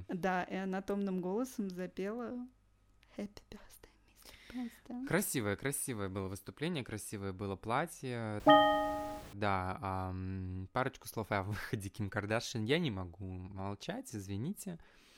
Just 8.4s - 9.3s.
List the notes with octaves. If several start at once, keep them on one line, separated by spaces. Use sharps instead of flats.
D4 D#5 G#5 D#6 A#6 G7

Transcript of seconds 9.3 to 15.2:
Да, эм, парочку слов о выходе Ким Кардашьян. Я не могу молчать, извините.